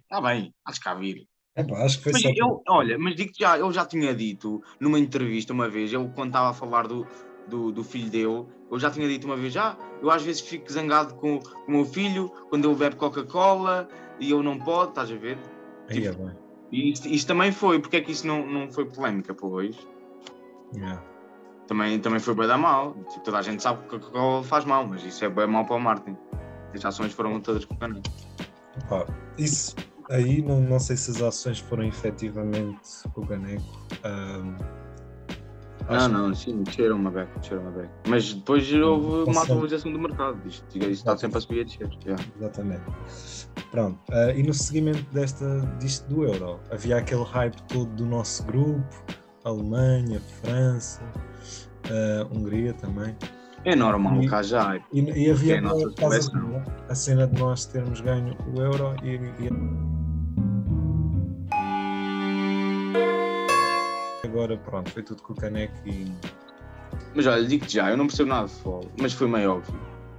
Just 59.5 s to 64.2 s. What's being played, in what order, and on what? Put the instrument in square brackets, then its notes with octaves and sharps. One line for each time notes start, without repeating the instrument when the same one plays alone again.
[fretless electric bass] D#2 A3 B3
A2 G3 C4
D#2 A2 D#3 E3
F#2 C4
[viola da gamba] G3 D4 [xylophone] G#5
[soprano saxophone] F4 [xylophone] A#4
[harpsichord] C#5 [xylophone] E7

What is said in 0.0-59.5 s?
Está bem, acho que há vir. Epá, acho que foi Mas só. ele, olha, mas digo já, ele já tinha dito numa entrevista uma vez, ele quando estava a falar do, do, do filho dele, ele já tinha dito uma vez, ah, eu às vezes fico zangado com, com o meu filho quando ele bebe Coca-Cola e eu não pode, estás a ver? Aí é bem. E isso, isso também foi, porque é que isso não, não foi polémica, pois? Yeah. Também, também foi bem dar mal. Tipo, toda a gente sabe que Coca-Cola faz mal, mas isso é bem mal para o Martin. As ações foram todas com. Pá, isso aí não, não sei se as ações foram efetivamente com o Ganeco. Ahm, Não, não, sim, desceram uma beca, desceram uma beca. Mas depois houve uma atualização do mercado. Isto, isto está sempre a subir e a descer. já. Exatamente. Pronto. ah, e no seguimento desta, disto do Euro, havia aquele hype todo do nosso grupo, Alemanha, França, ah, Hungria também. É normal E- cá já. E, e havia É a a cena de nós termos ganho o Euro e, e